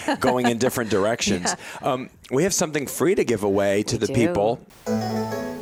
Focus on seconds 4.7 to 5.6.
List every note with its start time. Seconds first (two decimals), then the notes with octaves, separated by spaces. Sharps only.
4.87 A2 B4
5.01 F#4
5.09 A3
5.16 A4
5.31 E2 C#5